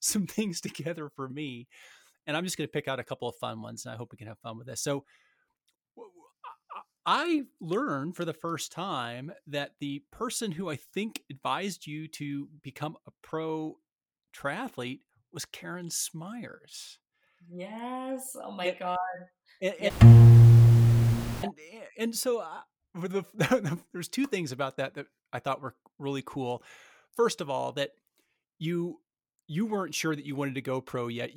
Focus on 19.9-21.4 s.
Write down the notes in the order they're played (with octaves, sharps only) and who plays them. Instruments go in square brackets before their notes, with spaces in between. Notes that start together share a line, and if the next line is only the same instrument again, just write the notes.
[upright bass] A#2